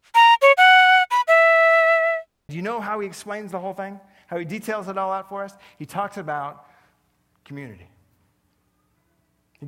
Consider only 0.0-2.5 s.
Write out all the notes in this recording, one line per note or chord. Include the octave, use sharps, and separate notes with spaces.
A#5
C#5
F#5
B5
E5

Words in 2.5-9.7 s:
do you know how he explains the whole thing? How he details it all out for us? He talks about community. He